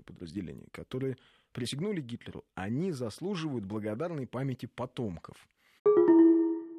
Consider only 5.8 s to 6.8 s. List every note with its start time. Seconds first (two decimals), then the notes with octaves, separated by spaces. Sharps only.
5.86 G#4
5.97 F4
6.08 E4
6.19 E4